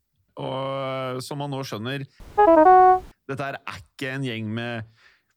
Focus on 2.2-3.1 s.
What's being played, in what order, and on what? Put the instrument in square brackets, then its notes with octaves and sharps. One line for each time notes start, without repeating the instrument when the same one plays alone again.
[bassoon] G#4
E4
D#4
F#4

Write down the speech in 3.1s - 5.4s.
dette er ikke en gjeng med